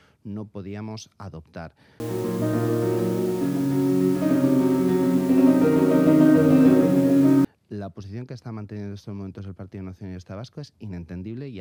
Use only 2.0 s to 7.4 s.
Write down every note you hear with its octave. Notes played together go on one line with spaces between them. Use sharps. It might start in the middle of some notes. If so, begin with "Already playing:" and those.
Already playing: A#2 D#4
F#3
A#2
A#2 D#4
A#2 F4
A#2
F#3
F#3
F#3
F#3
C#3
C#3
F#3
F#3
F#3
C#3
D#4
C3 C#4
C3
F#3
F#3
F#3
C3
C3
F#3 C4
C#4
C3 D#4
D#3 A#4
F#3 C#4
C3 D#4
D#3 D#4
C3 D#4
D#3 C#4
C3 C4
F#3 C#4
C#3
C#3
C#3
F#3 D#4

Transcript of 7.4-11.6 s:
La posición que está manteniendo en estos momentos el Partido Nacionalista Vasco es inentendible y